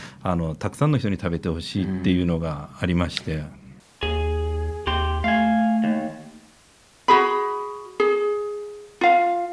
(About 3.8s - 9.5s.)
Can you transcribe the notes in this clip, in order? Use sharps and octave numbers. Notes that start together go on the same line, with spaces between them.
D#2 G#4
D#2 G4 C6
A3 F5 G#5
D#2
F#4 G#4 B5
G#4
F4 F5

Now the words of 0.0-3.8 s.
あのたくさんの人に食べてほしいっていうのがありまして。